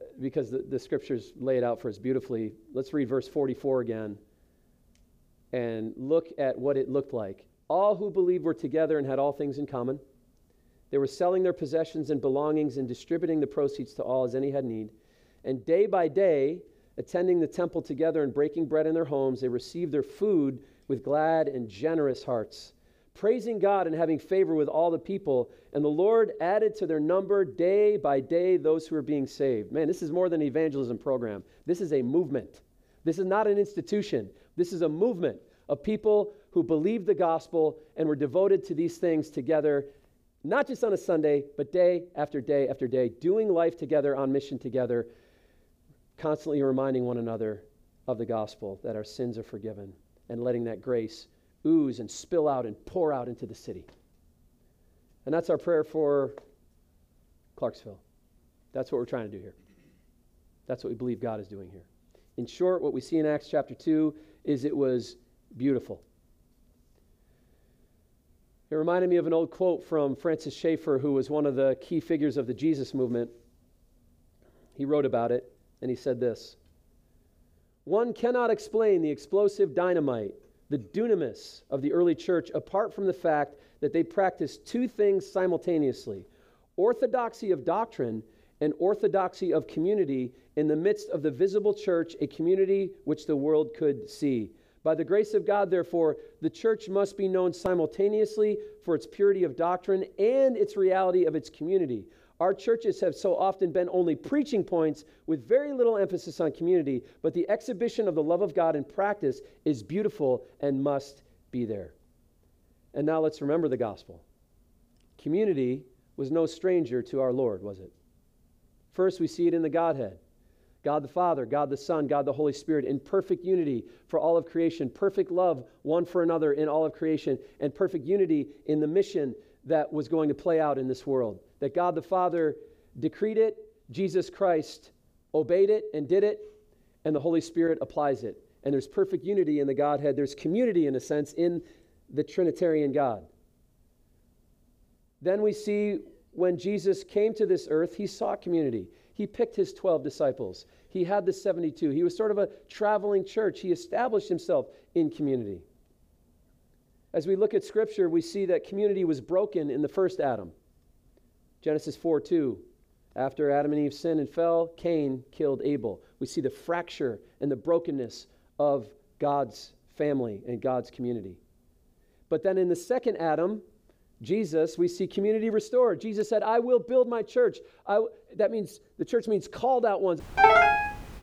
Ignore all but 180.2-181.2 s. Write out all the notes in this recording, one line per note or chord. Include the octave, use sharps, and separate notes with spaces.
G5
A4
E5
F5
G#5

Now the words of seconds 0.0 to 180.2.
because the, the scriptures lay it out for us beautifully. Let's read verse 44 again and look at what it looked like. All who believed were together and had all things in common. They were selling their possessions and belongings and distributing the proceeds to all as any had need. And day by day, attending the temple together and breaking bread in their homes, they received their food with glad and generous hearts, praising God and having favor with all the people. And the Lord added to their number day by day those who were being saved. Man, this is more than an evangelism program. This is a movement. This is not an institution. This is a movement of people who believed the gospel and were devoted to these things together, not just on a Sunday, but day after day after day, doing life together on mission together, constantly reminding one another of the gospel that our sins are forgiven and letting that grace ooze and spill out and pour out into the city. And that's our prayer for Clarksville. That's what we're trying to do here. That's what we believe God is doing here. In short, what we see in Acts chapter 2 is it was beautiful. It reminded me of an old quote from Francis Schaeffer, who was one of the key figures of the Jesus movement. He wrote about it, and he said this One cannot explain the explosive dynamite, the dunamis of the early church, apart from the fact that they practiced two things simultaneously orthodoxy of doctrine and orthodoxy of community in the midst of the visible church, a community which the world could see. By the grace of God, therefore, the church must be known simultaneously for its purity of doctrine and its reality of its community. Our churches have so often been only preaching points with very little emphasis on community, but the exhibition of the love of God in practice is beautiful and must be there. And now let's remember the gospel. Community was no stranger to our Lord, was it? First, we see it in the Godhead. God the Father, God the Son, God the Holy Spirit in perfect unity for all of creation, perfect love one for another in all of creation, and perfect unity in the mission that was going to play out in this world. That God the Father decreed it, Jesus Christ obeyed it and did it, and the Holy Spirit applies it. And there's perfect unity in the Godhead. There's community, in a sense, in the Trinitarian God. Then we see when Jesus came to this earth, he saw community. He picked his 12 disciples. He had the 72. He was sort of a traveling church. He established himself in community. As we look at Scripture, we see that community was broken in the first Adam. Genesis 4 2. After Adam and Eve sinned and fell, Cain killed Abel. We see the fracture and the brokenness of God's family and God's community. But then in the second Adam, Jesus, we see community restored. Jesus said, I will build my church. That means the church means called out ones.